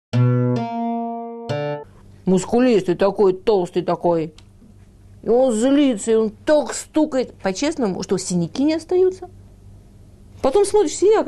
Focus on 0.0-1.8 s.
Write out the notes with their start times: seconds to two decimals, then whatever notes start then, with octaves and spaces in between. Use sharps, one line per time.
0.13 B2
0.56 A#3
1.49 D3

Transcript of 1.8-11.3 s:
мускулистый такой, толстый такой. И он злится, и он так стукает. По-честному, что синяки не остаются? Потом смотришь, синяк